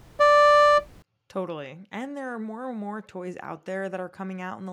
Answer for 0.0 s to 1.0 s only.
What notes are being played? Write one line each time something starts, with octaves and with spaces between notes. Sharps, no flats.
D5